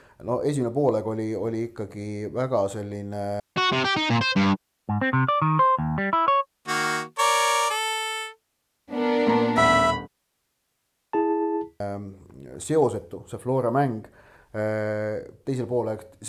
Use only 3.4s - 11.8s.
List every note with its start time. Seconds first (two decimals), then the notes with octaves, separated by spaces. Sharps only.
3.58 F#4
3.72 C3
3.85 G4
3.97 D#4
4.10 A#2
4.21 C5
4.36 G2
4.89 G#2
5.01 C4
5.13 C3
5.28 D5
5.42 D#3
5.59 C5
5.78 D#2
5.98 G3
6.13 E4
6.28 C#5
6.68 D#3 A#3 F#4
7.19 A#4 C#5 D5
7.70 A4
8.94 B3 D4 A#4
9.27 A#2 A#3 A#5
9.57 D#1 A1 E5 F#5 B5
11.13 E4 G#4 A5